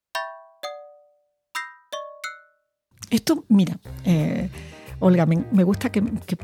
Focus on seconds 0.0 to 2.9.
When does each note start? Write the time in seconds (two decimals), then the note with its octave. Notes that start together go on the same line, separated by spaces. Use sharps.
0.15 E5 G5 B5 C#6 G6 A6
0.63 D5 F#5 D#6
1.55 B5 D#6 E6 G6 A#6 C7
1.93 D5 D#5 C#6
2.24 E6 F#6 C7 C#7